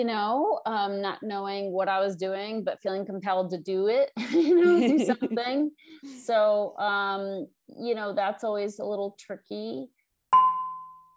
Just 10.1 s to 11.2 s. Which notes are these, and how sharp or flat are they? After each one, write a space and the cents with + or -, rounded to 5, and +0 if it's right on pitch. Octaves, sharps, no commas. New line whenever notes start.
C6 -35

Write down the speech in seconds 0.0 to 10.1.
know, um, not knowing what I was doing, but feeling compelled to do it, you know, do something. so, um, you know, that's always a little tricky.